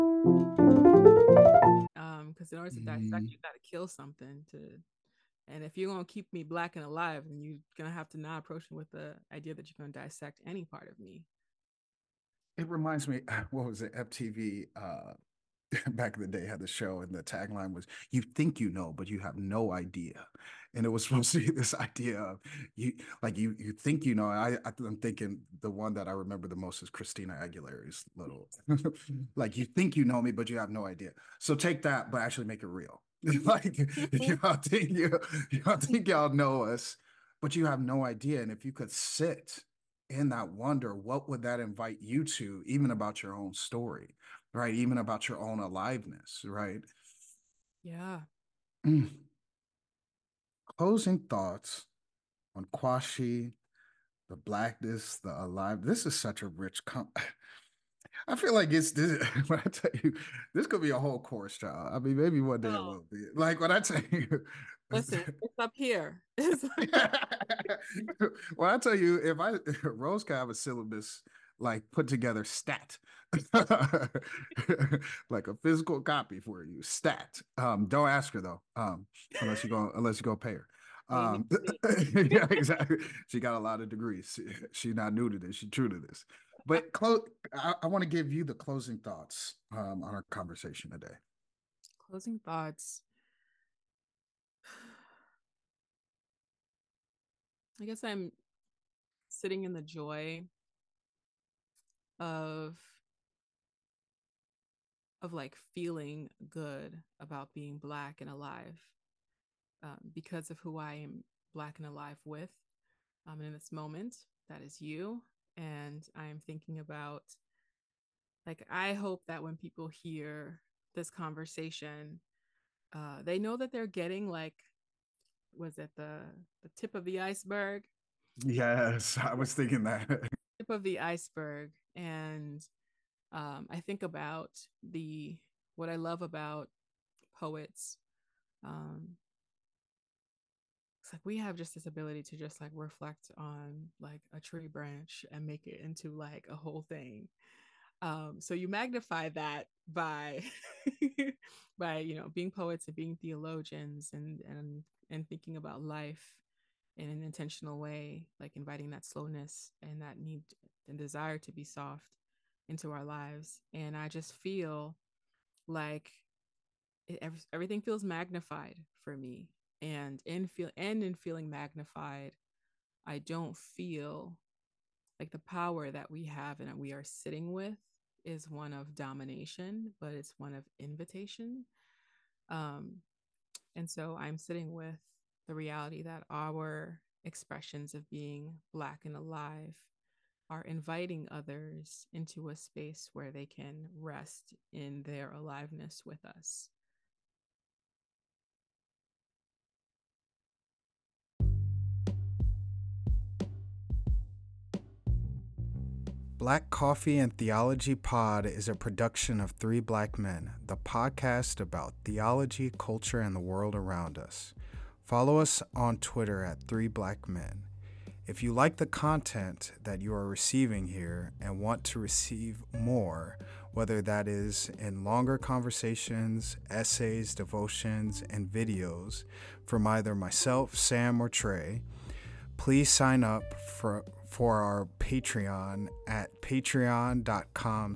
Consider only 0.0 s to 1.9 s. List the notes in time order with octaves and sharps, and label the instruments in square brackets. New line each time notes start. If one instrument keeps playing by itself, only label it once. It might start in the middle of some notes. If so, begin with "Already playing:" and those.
Already playing: [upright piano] E4
C3 F3
F3 D4
A2
C4
D4
F4
A2 F3 G4
A4
A#4
A#2 F3 C5
D5
E5
F5
A#2 F3 A5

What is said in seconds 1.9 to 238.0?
Um, because in order to dissect, Mm, you got to kill something to. And if you're gonna keep me black and alive, then you're gonna have to not approach me with the idea that you're gonna dissect any part of me. it reminds me, what was it? MTV uh back in the day had the show and the tagline was you think you know but you have no idea. And it was supposed to be this idea of you like you you think you know. I, i'm thinking the one that i remember the most is christina aguilera's little mm-hmm. like you think you know me but you have no idea. So take that but actually make it real. Like mm-hmm. y'all think you y'all think y'all know us but you have no idea. And if you could sit in that wonder what would that invite you to even about your own story right? Even about your own aliveness, right? Yeah. Mm. Closing thoughts on Quashie, the blackness, the alive. This is such a rich com- I feel like it's this when I tell you this could be a whole course, child. I mean, maybe one day it Oh, will be. Like when I tell you listen, it's up here. It's when I tell you if I Rose could have a syllabus like put together stat. Like a physical copy for you stat. Um don't ask her though um unless you go unless you go pay her. Um yeah exactly. She got a lot of degrees. She's she not new to this. She's true to this. But close i, I want to give you the closing thoughts um on our conversation today. Closing thoughts. I guess I'm sitting in the joy of of like feeling good about being black and alive um, because of who I am black and alive with um, in this moment. That is you. And I am thinking about, like, I hope that when people hear this conversation, uh, they know that they're getting like, was it the the tip of the iceberg? yes i was thinking that Tip of the iceberg, and um, I think about the what I love about poets. Um, it's like we have just this ability to just like reflect on like a tree branch and make it into like a whole thing. Um, so you magnify that by by you know being poets and being theologians and and and thinking about life in an intentional way, like inviting that slowness and that need and desire to be soft into our lives. And I just feel like it, everything feels magnified for me. And in feel and in feeling magnified, I don't feel like the power that we have and that we are sitting with is one of domination, but it's one of invitation. Um, and so I'm sitting with the reality that our expressions of being Black and alive are inviting others into a space where they can rest in their aliveness with us. Black Coffee and Theology Pod is a production of Three Black Men, the podcast about theology, culture, and the world around us. Follow us on Twitter at Three Black Men. If you like the content that you are receiving here and want to receive more, whether that is in longer conversations, essays, devotions, and videos from either myself, Sam, or Trey, please sign up for for our Patreon at patreon.com